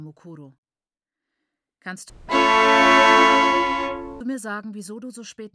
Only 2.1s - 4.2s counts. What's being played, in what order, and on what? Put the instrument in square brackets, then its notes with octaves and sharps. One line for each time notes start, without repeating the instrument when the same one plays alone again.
[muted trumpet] A3 [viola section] C#4 F4 [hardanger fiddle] A4 C#5 [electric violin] B5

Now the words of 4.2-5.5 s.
du mir sagen, wieso du so spät